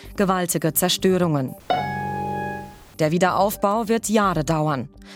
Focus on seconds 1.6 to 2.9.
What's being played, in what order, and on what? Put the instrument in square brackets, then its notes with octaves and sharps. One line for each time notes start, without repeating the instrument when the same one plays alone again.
[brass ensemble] F#1 G3 G#5 [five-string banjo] F#5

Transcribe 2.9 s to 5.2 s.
Der Wiederaufbau wird Jahre dauern.